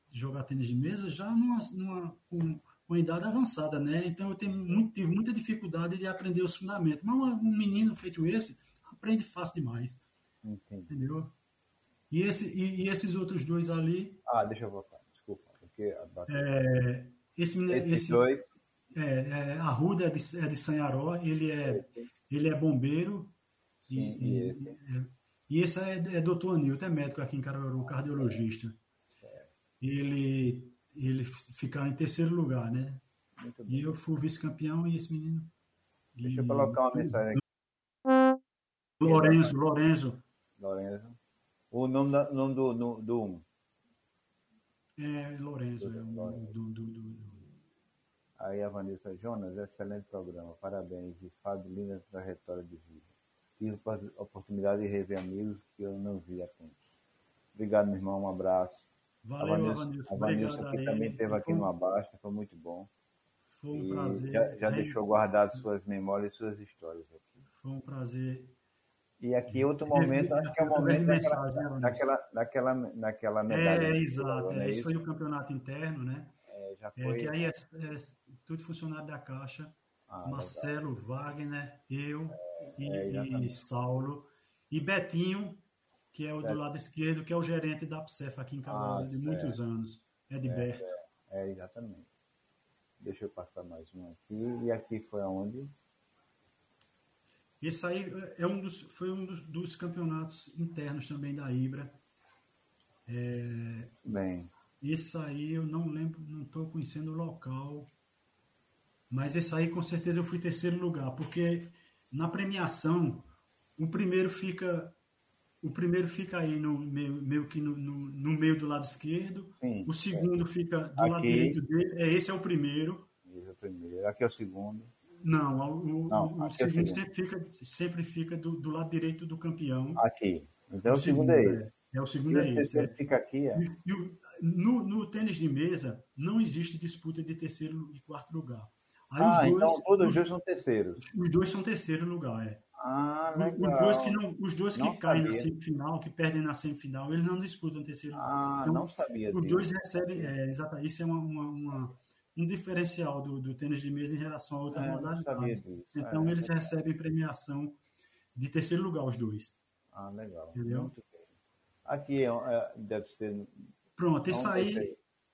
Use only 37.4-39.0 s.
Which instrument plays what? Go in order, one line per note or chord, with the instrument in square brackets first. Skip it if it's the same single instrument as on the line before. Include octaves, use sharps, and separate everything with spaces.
[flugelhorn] C4